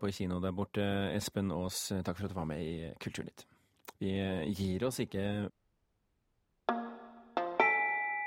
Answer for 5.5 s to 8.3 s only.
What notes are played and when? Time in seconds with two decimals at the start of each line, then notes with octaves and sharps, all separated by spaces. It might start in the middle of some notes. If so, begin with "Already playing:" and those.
6.69 A#3
7.37 F3
7.60 A4 G#5 B6 D7